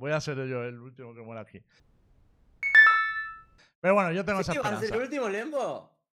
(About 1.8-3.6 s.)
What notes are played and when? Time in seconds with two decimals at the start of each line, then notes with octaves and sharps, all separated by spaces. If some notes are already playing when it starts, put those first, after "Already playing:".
2.63 C#7
2.75 A6
2.87 E6